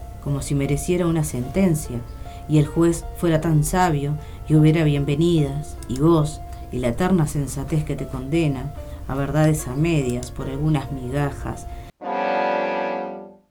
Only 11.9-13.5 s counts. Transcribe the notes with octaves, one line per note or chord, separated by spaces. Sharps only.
F2 F3 G3 B3 C#4 D4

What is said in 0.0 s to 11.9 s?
como si mereciera una sentencia, y el juez fuera tan sabio y hubiera bienvenidas, y vos, y la eterna sensatez que te condena a verdades a medias por algunas migajas